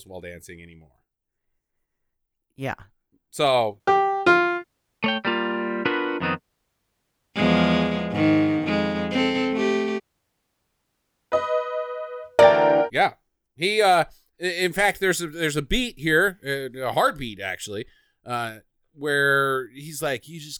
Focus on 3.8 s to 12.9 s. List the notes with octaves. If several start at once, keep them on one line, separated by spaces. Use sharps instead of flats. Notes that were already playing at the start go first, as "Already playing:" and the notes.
G4
F4
A3 C#5 G5
G3 A#3 F4
B3 D4 F4 F#4 A#4 B4
F2 D#3 B3 C4
E2 F3 G#3
G#2 D#3
F2 G#3
C4 A4
A3 G4
B4 D#5
D2 D3 E3 A#4 D5 G5 A6